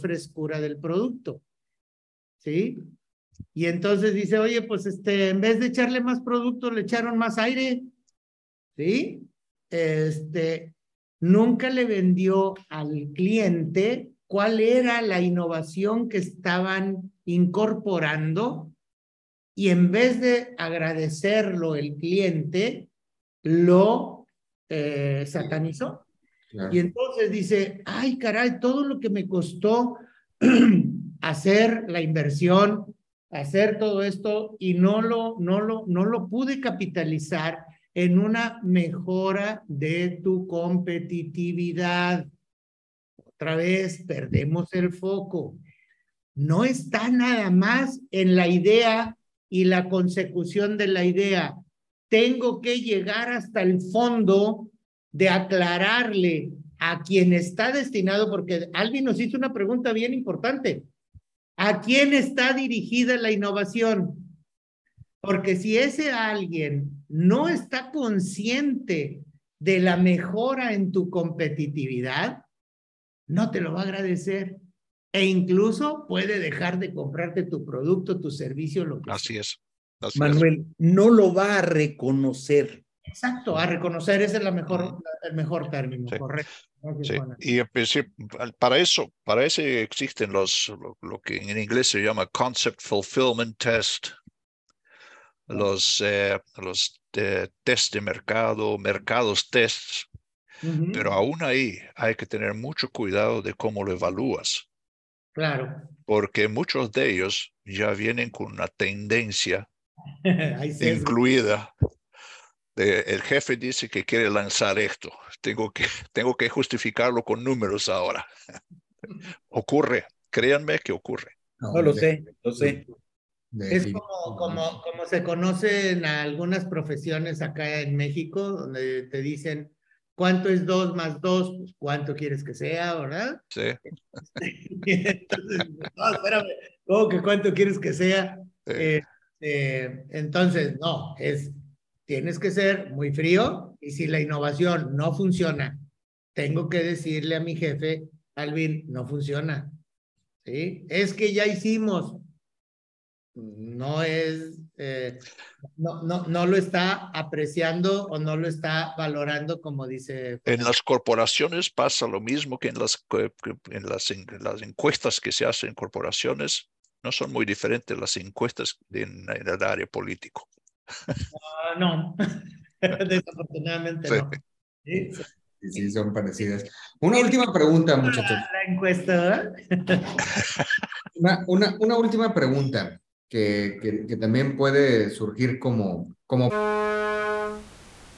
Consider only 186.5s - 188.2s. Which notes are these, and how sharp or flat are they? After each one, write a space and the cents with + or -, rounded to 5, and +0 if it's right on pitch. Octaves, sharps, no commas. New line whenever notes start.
G#3 +30